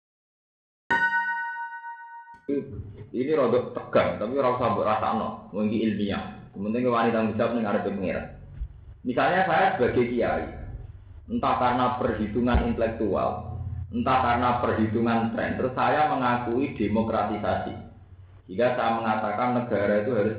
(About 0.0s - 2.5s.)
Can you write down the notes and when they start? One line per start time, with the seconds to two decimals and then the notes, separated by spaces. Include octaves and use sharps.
0.90 A#5 F#6 A#6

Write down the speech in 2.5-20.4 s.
ini rodok tegang, tapi rasa rasa no, mungkin ilmiah. Kemudian wanita nih ada pengiran. Misalnya saya sebagai kiai, entah karena perhitungan intelektual, entah karena perhitungan tren, terus saya mengakui demokratisasi. Jika saya mengatakan negara itu harus